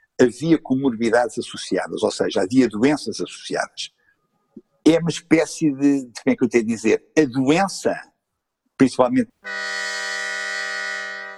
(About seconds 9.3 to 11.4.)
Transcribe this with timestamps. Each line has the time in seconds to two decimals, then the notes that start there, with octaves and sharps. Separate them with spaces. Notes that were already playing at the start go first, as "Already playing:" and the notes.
9.46 G3 B4 D#5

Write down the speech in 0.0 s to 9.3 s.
havia comorbidades associadas, ou seja, havia doenças associadas. É uma espécie de, de como é que eu tenho a dizer, a doença, principalmente